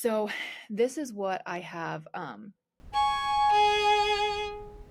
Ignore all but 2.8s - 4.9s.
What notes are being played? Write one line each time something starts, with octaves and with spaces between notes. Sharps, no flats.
G#5 C#6
G#4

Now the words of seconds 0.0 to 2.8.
So this is what I have um